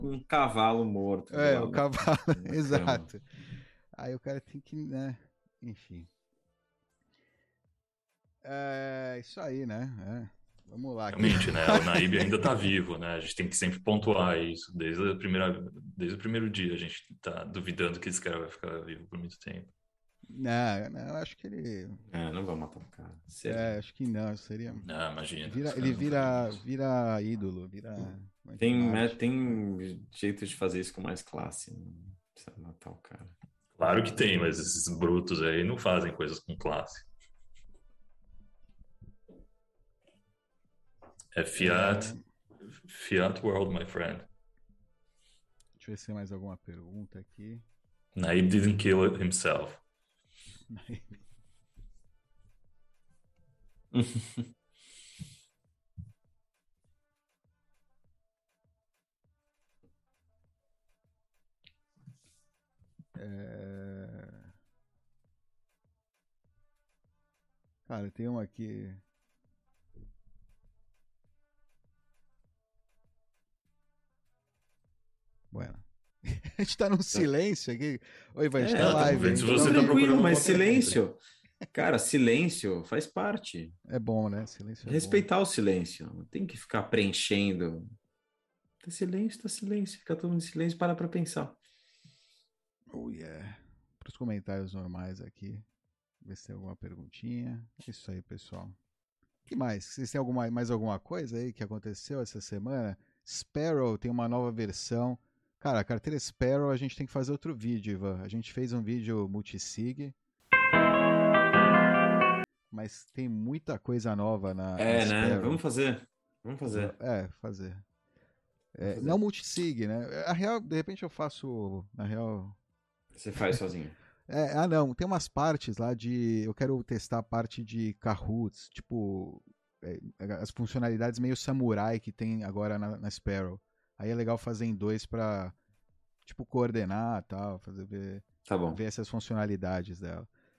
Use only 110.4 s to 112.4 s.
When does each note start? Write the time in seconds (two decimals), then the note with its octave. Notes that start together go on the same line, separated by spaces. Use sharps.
110.53 C5
110.73 E3 G#3 B3 E4 C5
110.94 C#5
111.34 G4
111.53 F3 G#3 B3 G4
111.74 F4
111.94 G4
112.21 F#4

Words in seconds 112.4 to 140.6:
mas tem muita coisa nova na. É, na né? Vamos fazer. Vamos fazer. É, fazer. É, não multisig, né? A real, de repente eu faço. Na real. Você faz sozinho. É, ah, não. Tem umas partes lá de. Eu quero testar a parte de Kahoots, tipo. É, as funcionalidades meio samurai que tem agora na, na Sparrow. Aí é legal fazer em dois para tipo, coordenar tal, fazer ver, tá bom. ver essas funcionalidades dela.